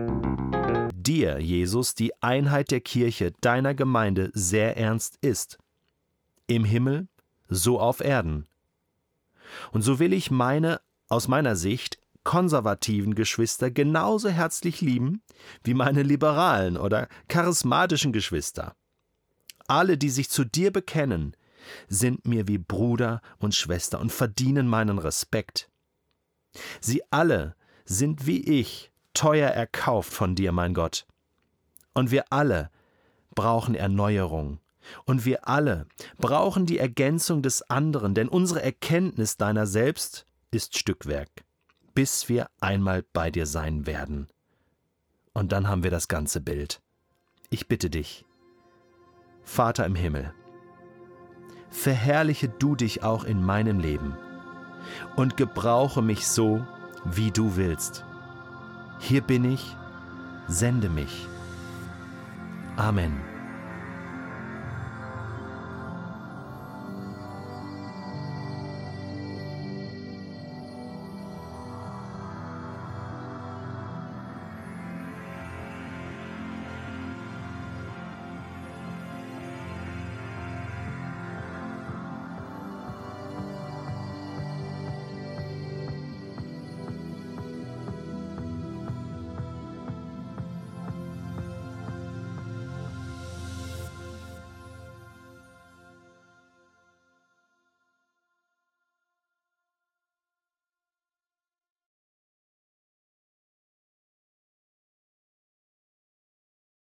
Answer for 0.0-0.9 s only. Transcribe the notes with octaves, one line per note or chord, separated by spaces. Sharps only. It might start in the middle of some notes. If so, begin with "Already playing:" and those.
Already playing: A#2
C2
C2
C2
F3 G#4
A#2 G4
G#4